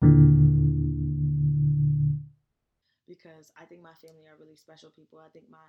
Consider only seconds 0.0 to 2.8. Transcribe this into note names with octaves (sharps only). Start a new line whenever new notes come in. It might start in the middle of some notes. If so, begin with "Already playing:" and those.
D#2 A#2 D3 E3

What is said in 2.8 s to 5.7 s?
because I think my family are really special people. I think my